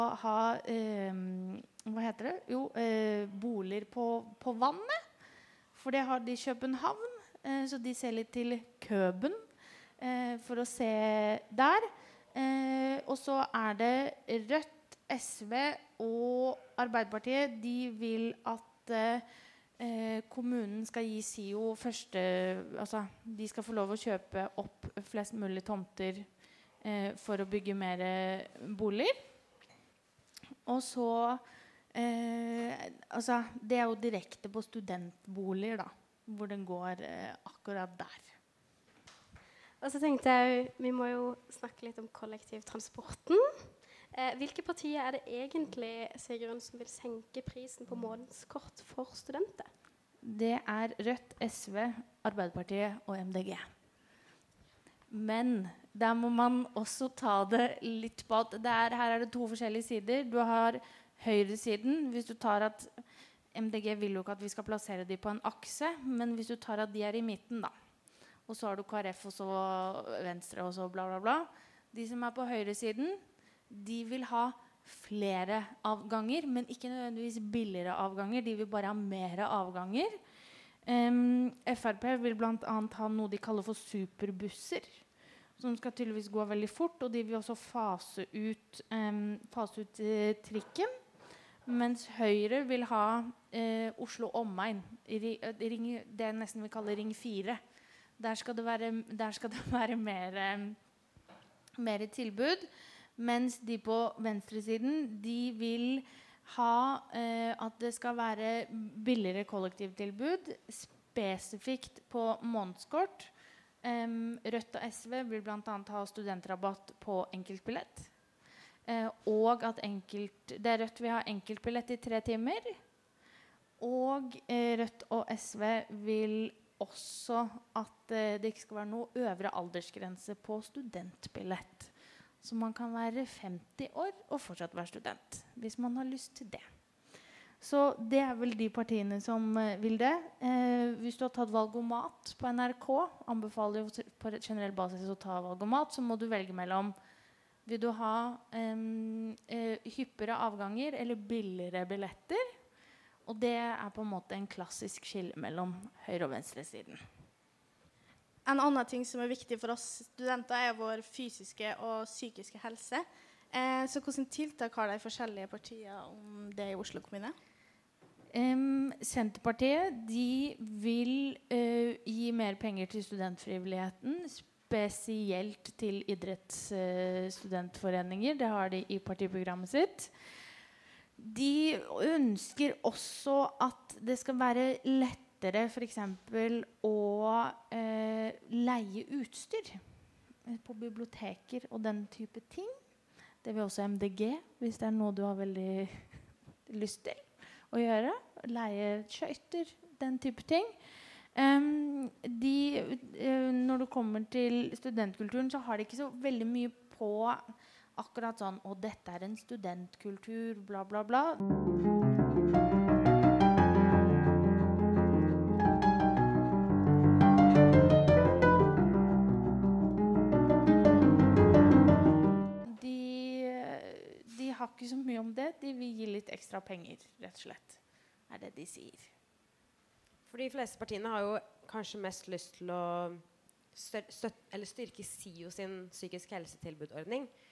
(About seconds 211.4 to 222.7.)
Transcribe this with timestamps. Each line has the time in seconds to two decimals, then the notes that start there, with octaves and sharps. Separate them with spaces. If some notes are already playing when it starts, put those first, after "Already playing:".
Already playing: G3
211.50 D2
211.67 F3
211.84 G#3
212.02 C3
212.19 D2
212.36 F3
212.53 B1 F5
212.71 G3
212.88 B1
213.05 B2 F5
213.23 B1 F5
213.40 G3 G5
213.57 F2 G#5
213.75 G3
213.92 F2
214.09 D3
214.26 F2
214.44 G3
214.61 F2
214.79 G#3
214.96 F2
215.13 D#3
215.31 F2
215.48 G#3
215.60 G#5
215.65 B1 G5
215.82 G3 G#5
216.00 B1 G5
216.17 B2 G#5
216.34 B1
216.52 G3
216.69 G1
216.87 D3
217.03 G1
217.21 G2 G5
217.38 G1 F5
217.55 D3 D5
217.73 F1 C5
217.90 D3 D#5
218.08 F1 D5
218.17 B4
218.25 F2 C5
218.42 F1 B4
218.59 D3 G4
218.77 C2 F4
218.94 G3
219.11 C2
219.29 B2
219.46 C2
219.63 G3
219.80 B1
219.97 G#3
220.15 B1
220.32 B2 D4
220.50 B1 D4
220.67 G#3 D#4
220.84 G1 D4
221.02 D#3 C4
221.19 G1 C4
221.36 F2 G#4
221.54 G1 D4
221.70 D#3 C4
221.88 F1 D4
222.05 D#3
222.23 G3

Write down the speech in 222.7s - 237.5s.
De, de har ikke så mye om det. De vil gi litt ekstra penger, rett og slett. Er det de sier. For de fleste partiene har jo kanskje mest lyst til å styrke SIO sin psykisk helsetilbudordning.